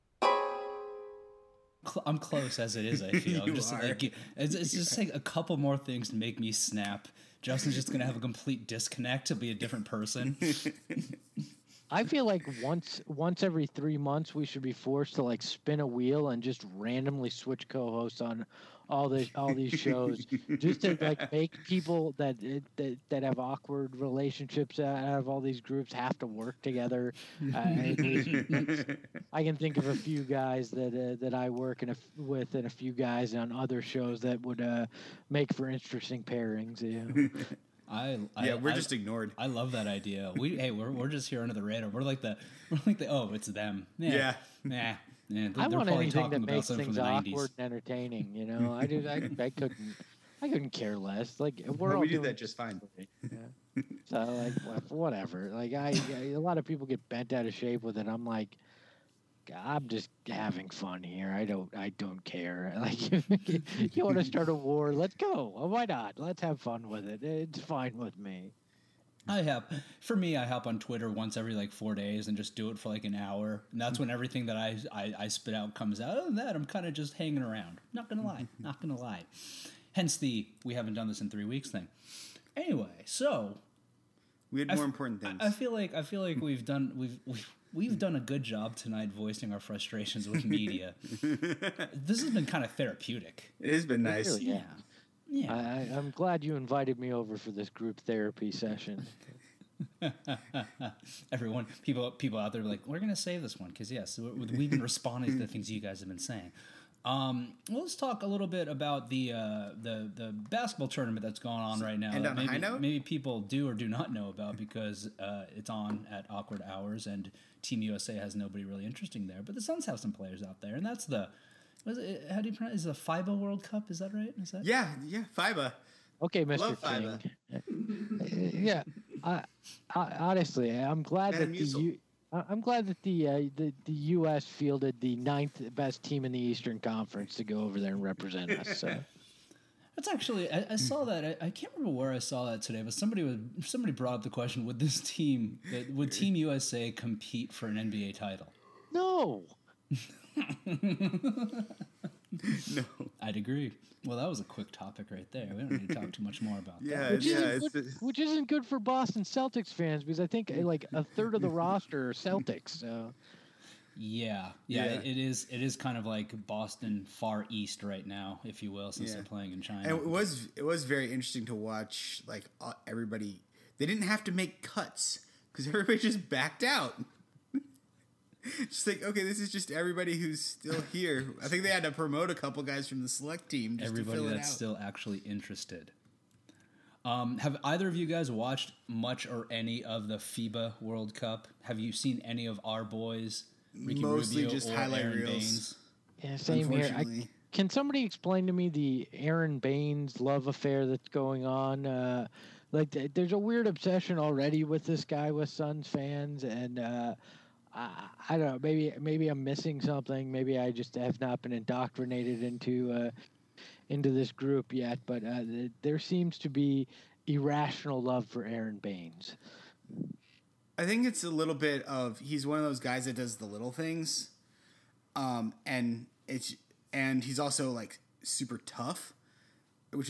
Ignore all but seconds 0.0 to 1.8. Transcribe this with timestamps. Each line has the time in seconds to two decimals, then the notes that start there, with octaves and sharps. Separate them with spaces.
0.22 C4 G#4 C#5 D#5 B5